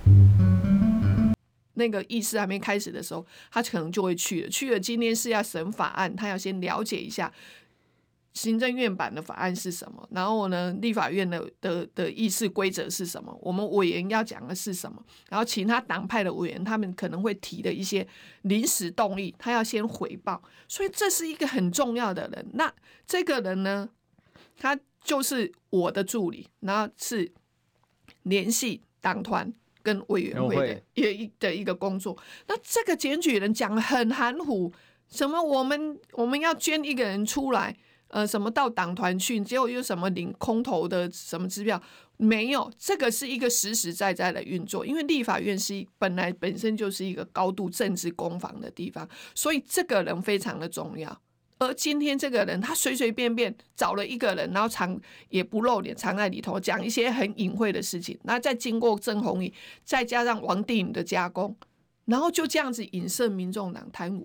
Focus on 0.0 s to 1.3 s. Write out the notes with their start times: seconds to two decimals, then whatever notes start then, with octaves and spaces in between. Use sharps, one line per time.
0.06 G2
0.39 F#3
0.64 G3
0.82 A3
1.02 G2
1.18 A3